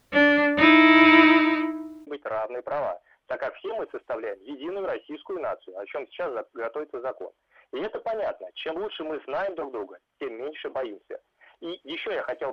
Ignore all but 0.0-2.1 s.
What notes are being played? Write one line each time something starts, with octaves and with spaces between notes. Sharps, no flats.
D4
D#4 E4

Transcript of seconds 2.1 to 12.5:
быть равные права, так как все мы составляем единую российскую нацию, о чем сейчас готовится закон. И это понятно. Чем лучше мы знаем друг друга, тем меньше боимся. И еще я хотел